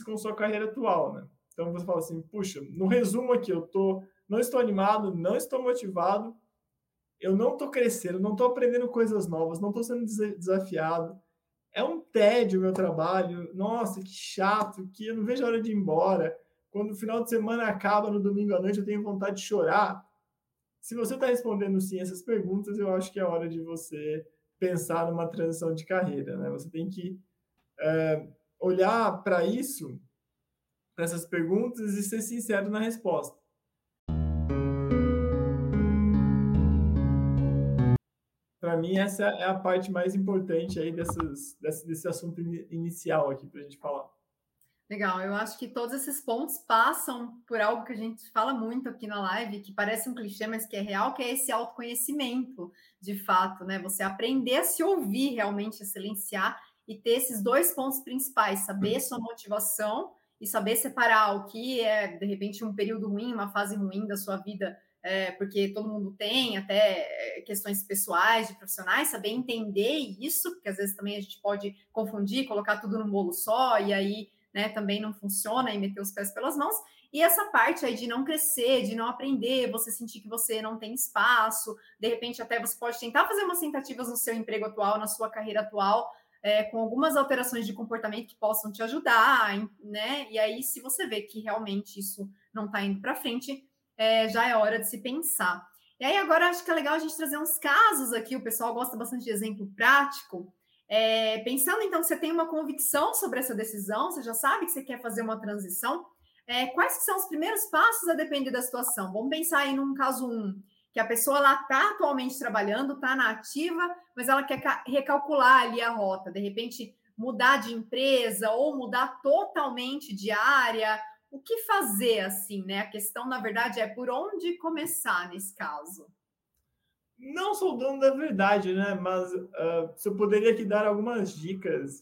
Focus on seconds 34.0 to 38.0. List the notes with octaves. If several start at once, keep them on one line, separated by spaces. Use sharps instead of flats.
D#2
C#3
D#2 B3
C#3
D#2 G#3
C#3
D#2
C#3
C#2
B2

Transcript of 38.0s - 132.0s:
Para mim, essa é a parte mais importante aí dessas, desse, desse assunto inicial aqui para a gente falar. Legal, eu acho que todos esses pontos passam por algo que a gente fala muito aqui na live, que parece um clichê, mas que é real, que é esse autoconhecimento, de fato, né? Você aprender a se ouvir realmente, a silenciar e ter esses dois pontos principais, saber sua motivação e saber separar o que é, de repente, um período ruim, uma fase ruim da sua vida, é, porque todo mundo tem, até é, questões pessoais, de profissionais, saber entender isso, porque às vezes também a gente pode confundir, colocar tudo num bolo só, e aí né, também não funciona e meter os pés pelas mãos. E essa parte aí de não crescer, de não aprender, você sentir que você não tem espaço, de repente até você pode tentar fazer umas tentativas no seu emprego atual, na sua carreira atual, é, com algumas alterações de comportamento que possam te ajudar, né? E aí, se você vê que realmente isso não está indo para frente, é, já é hora de se pensar. E aí, agora acho que é legal a gente trazer uns casos aqui, o pessoal gosta bastante de exemplo prático. É, pensando então você tem uma convicção sobre essa decisão, você já sabe que você quer fazer uma transição, é, quais são os primeiros passos a depender da situação? Vamos pensar aí num caso 1, um, que a pessoa lá está atualmente trabalhando, está na ativa, mas ela quer recalcular ali a rota, de repente mudar de empresa ou mudar totalmente de área. O que fazer assim, né? A questão, na verdade, é por onde começar nesse caso não sou dono da verdade, né? Mas uh, se eu poderia aqui dar algumas dicas